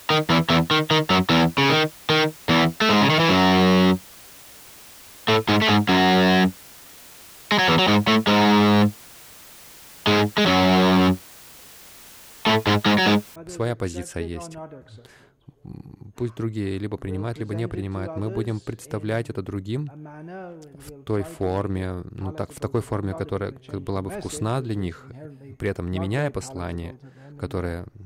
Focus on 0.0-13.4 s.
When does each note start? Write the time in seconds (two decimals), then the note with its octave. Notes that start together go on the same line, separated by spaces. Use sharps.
0.10 D#3
0.30 E2 E3
0.50 E2 E3
0.71 D#3
0.91 D#3
1.10 F#2 F#3
1.30 E2 E3
1.58 C#3
1.70 D#3
2.10 D#3
2.49 E2 E3
2.81 A3
2.89 G#2 G#3
3.01 C#3
3.10 D#3
3.20 E3
3.29 F#2 F#3
5.28 A2 A3
5.49 G#2 G#3
5.62 A3
5.68 G#2 G#3
5.89 F#2 F#3
7.52 G#3
7.59 F#3
7.68 E2 E3
7.79 F#3
7.88 G#2 G#3
8.07 A2 A3
8.27 G#2 G#3
10.07 G#2 G#3
10.38 G#3
10.46 F#2 F#3
12.46 A2 A3
12.67 G#2 G#3
12.86 G#2 G#3
12.98 F#3
13.06 G#2 G#3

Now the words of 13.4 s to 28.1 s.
своя позиция есть пусть другие либо принимают, либо не принимают. Мы будем представлять это другим в той форме, ну так, в такой форме, которая была бы вкусна для них, при этом не меняя послание, которое,